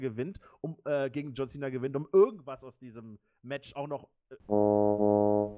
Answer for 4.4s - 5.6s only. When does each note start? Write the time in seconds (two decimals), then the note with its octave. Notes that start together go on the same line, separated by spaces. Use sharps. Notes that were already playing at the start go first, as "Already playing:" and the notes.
4.50 G#2
4.99 G#2